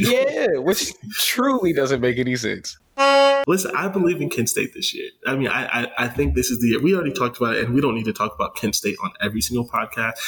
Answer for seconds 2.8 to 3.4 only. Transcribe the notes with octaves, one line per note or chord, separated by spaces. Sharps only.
C#4